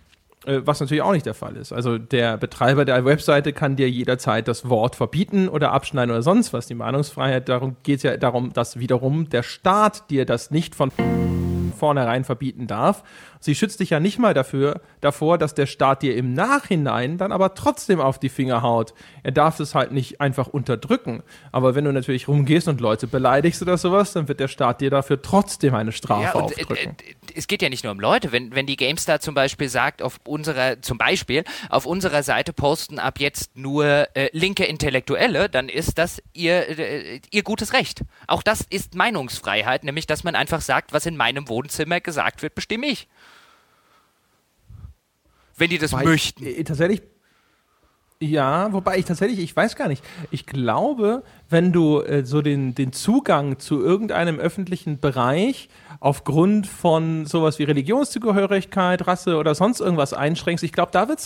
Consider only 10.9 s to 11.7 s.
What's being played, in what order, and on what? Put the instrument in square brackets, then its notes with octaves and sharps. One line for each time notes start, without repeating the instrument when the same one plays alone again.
[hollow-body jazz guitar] F2 C3 F3 A#3